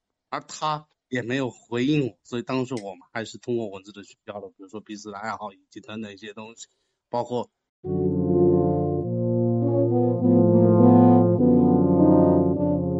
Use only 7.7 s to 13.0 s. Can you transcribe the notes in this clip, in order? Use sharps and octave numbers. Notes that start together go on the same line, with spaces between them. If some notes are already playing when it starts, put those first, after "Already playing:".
F#2 D3 F3 F#4
F4
A#2 F3
C#4
B3
A2 F3 B3
A#3
B3
F#2 D3 F3 B3
D#4
F2 C#3 F3 D4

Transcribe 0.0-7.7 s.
而他也没有回应我，所以当时我们还是通过文字的去交流，比如说彼此的爱好以及等等一些东西，包括